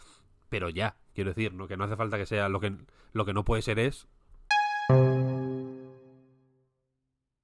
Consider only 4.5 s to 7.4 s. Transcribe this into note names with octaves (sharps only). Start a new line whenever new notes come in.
G#5
C3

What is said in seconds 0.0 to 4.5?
Pero ya, quiero decir, ¿no? que no hace falta que sea. Lo que, lo que no puede ser es